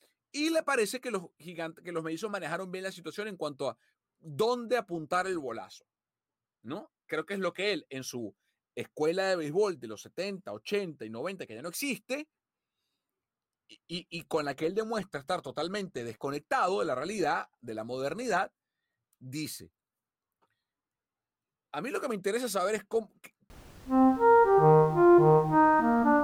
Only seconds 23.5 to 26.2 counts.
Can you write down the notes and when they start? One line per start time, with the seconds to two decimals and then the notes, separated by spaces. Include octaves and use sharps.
23.88 C4
24.19 A#4
24.45 G4
24.59 D#3
24.92 F4
25.20 D#3
25.48 D#4
25.82 A#3
26.05 D4